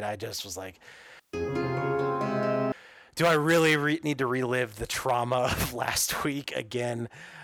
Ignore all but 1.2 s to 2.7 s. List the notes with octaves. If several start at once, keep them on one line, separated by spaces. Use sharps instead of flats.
F2 G#4
C#3
F4
C3
C#3 C#5
C4
C3 G#3
C4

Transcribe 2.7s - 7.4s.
do I really re- need to relive the trauma of last week again?